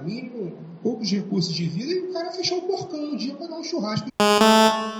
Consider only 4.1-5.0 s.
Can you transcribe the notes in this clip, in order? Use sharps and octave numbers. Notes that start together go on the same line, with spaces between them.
G#3
G#3
A3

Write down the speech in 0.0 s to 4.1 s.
mínimo, poucos recursos de vida, e o cara fechou o porcão um dia para dar um churrasco